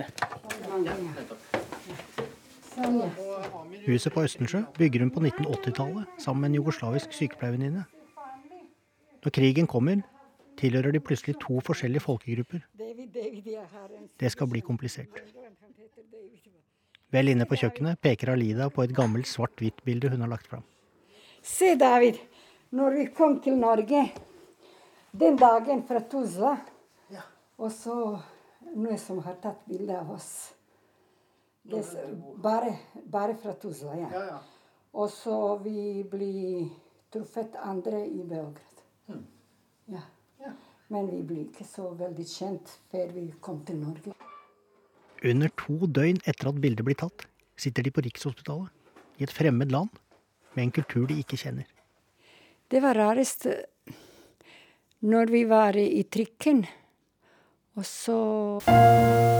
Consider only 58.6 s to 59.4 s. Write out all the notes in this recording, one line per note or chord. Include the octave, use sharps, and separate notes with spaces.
A#2 F5
A#2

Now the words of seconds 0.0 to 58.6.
jeg. Sånn, ja. Huset på Østensjø bygger hun på 1980-tallet sammen med en jugoslavisk sykepleiervenninne. Når krigen kommer, tilhører de plutselig to forskjellige folkegrupper. Det skal bli komplisert. Vel inne på kjøkkenet peker Alida på et gammelt svart-hvitt-bilde hun har lagt fram. Se, David. Når vi kom til Norge den dagen fra Tuzla og så noen som har tatt bilde av oss. Det, bare, bare, fra Tuzla, ja. ja, ja. Og så vi blir truffet andre i Beograd. Hmm. Ja. Men vi ble ikke så veldig kjent før vi kom til Norge. Under to døgn etter at bildet blir tatt, sitter de på Rikshospitalet. I et fremmed land med en kultur de ikke kjenner. Det var rarest når vi var i trikken. Og så